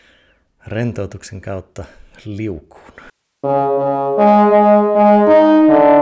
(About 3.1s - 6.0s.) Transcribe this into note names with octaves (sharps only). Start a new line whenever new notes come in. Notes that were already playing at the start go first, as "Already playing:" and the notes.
C#3
C#3
G#3
G#3
G#3
D#4
D3